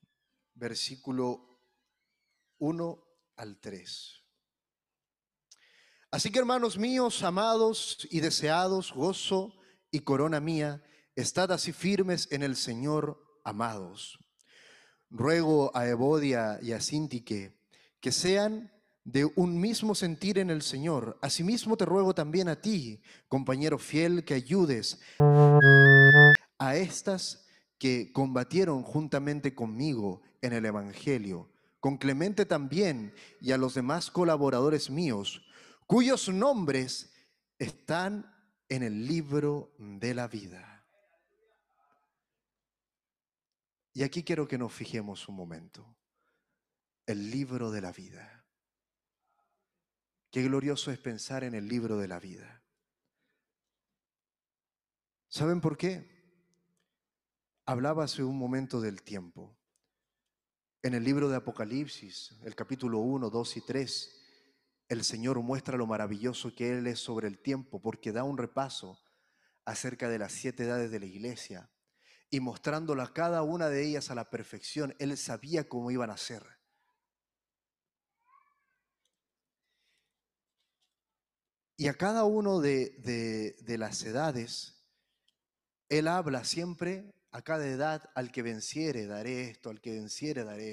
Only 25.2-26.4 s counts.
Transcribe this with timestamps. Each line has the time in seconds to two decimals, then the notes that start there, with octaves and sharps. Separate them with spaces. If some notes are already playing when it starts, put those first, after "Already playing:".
Already playing: D3
25.60 C#3 G#6
25.86 A6
26.11 D3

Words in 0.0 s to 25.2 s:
versículo 1 al 3. Así que hermanos míos, amados y deseados, gozo y corona mía, Estad así firmes en el Señor, amados. Ruego a Evodia y a Sintique que sean de un mismo sentir en el Señor. Asimismo te ruego también a ti, compañero fiel, que ayudes